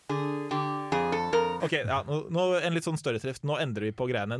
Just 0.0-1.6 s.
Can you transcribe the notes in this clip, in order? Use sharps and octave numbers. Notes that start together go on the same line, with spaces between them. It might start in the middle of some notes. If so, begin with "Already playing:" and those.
D3 G#4
D3 G4
F2 G#4
A4
F2 A#4